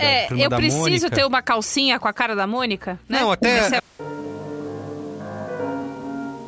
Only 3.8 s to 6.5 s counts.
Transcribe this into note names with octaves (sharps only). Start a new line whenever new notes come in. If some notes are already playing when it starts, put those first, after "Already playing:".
D3 A#4
G#1
D3
G#1
D3
G#1
G#1
G#1
B4
C#3 A#4
D#2
C#3
D#2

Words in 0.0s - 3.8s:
Da é, eu preciso Mônica. ter uma calcinha com a cara da Mônica, né? Não, até é...